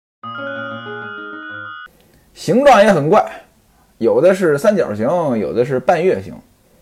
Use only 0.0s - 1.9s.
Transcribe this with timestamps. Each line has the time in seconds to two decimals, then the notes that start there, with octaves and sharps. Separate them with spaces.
0.23 A#2 D#6
0.35 C#4 F6
0.47 F#6
0.55 A#2 F6
0.70 A#2 D#6
0.86 G#4
1.02 G#3
1.18 D#4
1.33 D#4
1.43 F#6
1.49 G#2 F6
1.65 D#6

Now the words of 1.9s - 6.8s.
形状也很怪，有的是三角形，有的是半月形。